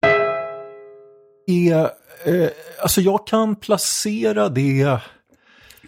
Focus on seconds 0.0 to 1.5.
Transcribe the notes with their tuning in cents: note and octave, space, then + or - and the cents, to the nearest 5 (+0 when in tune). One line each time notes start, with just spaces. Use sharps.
G#4 -20 C5 +0 E5 +5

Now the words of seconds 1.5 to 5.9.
är... Eh, alltså jag kan placera det